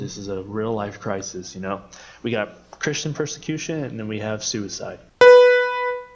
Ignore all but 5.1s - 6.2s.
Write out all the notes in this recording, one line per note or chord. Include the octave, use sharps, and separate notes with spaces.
B4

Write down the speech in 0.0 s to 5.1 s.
This is a real life crisis. You know, we got Christian persecution and then we have suicide.